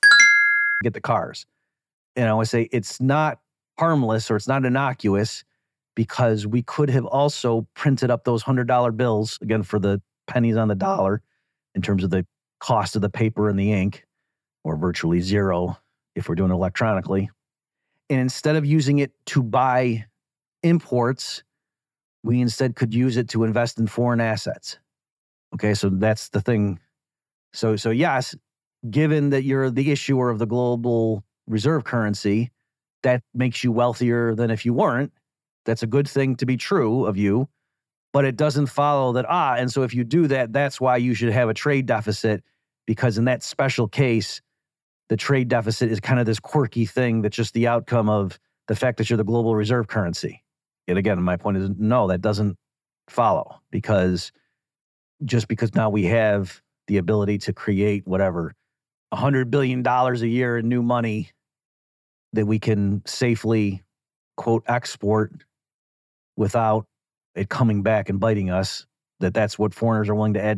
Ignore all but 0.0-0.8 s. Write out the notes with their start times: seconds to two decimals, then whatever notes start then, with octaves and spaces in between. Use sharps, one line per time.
0.03 G#6
0.11 F6
0.20 C7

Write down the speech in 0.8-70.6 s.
get the cars. And I always say it's not harmless or it's not innocuous because we could have also printed up those hundred dollar bills again for the pennies on the dollar in terms of the cost of the paper and the ink, or virtually zero if we're doing it electronically. And instead of using it to buy imports, we instead could use it to invest in foreign assets. Okay, so that's the thing. So, so yes, given that you're the issuer of the global reserve currency, that makes you wealthier than if you weren't. That's a good thing to be true of you, but it doesn't follow that, ah, and so if you do that, that's why you should have a trade deficit, because in that special case, the trade deficit is kind of this quirky thing that's just the outcome of the fact that you're the global reserve currency. And again, my point is no, that doesn't follow because just because now we have the ability to create whatever $100 billion a year in new money that we can safely, quote, export without it coming back and biting us, that that's what foreigners are willing to add